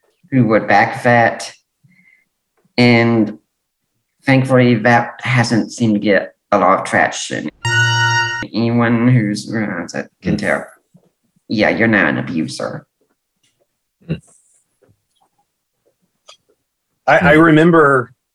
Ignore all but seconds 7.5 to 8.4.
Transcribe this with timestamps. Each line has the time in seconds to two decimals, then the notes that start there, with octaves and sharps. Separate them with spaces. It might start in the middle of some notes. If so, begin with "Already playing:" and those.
7.65 A#2 A#5 F6 F#6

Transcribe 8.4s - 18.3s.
Anyone who's around it can tell, yeah, you're not an abuser. I, I remember